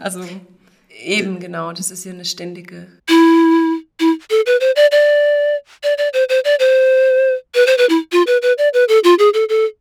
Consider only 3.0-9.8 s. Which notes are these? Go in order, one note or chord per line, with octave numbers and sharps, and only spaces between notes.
E4
E4
A4
B4
C5
D5
D5
D5
D5
C5
C5
D5
C5
B4
C5
B4
E4
F4
B4
B4
D5
B4
A4
F4
G#4
A4
A4